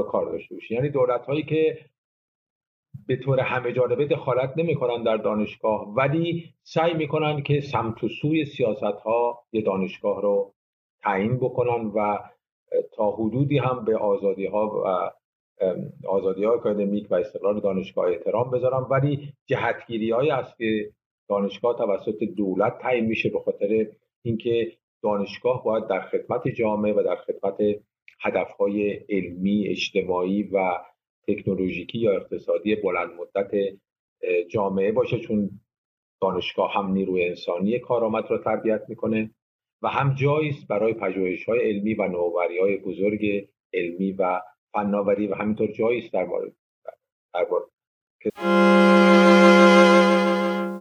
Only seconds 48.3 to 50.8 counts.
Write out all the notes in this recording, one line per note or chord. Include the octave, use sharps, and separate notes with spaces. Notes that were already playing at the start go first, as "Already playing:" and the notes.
G3 F4 G#4 C5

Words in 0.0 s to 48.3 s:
کار داشته باشیم. یعنی دولت هایی که به طور همه جانبه دخالت نمی‌کنن در دانشگاه ولی سعی می‌کنن که سمت و سوی سیاست ها یه دانشگاه رو تعیین بکنن و تا حدودی هم به آزادی ها و آزادی های اکادمیک و استقلال دانشگاه احترام بذارن. ولی جهتگیری های که دانشگاه توسط دولت تعیین میشه به خاطر اینکه دانشگاه باید در خدمت جامعه و در خدمت هدفهای علمی اجتماعی و تکنولوژیکی یا اقتصادی بلند مدت جامعه باشه. چون دانشگاه هم نیروی انسانی کارآمد را تربیت می‌کنه و هم جایی است برای پژوهش های علمی و نوآوری های بزرگ علمی و فناوری و همینطور جایی است در مورد که